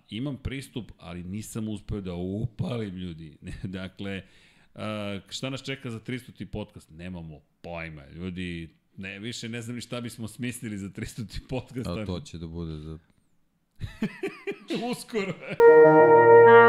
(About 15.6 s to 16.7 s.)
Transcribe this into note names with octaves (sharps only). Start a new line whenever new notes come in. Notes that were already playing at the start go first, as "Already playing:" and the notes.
Already playing: A#4
D#3
D#3
A#2
A#2
A#2
A#3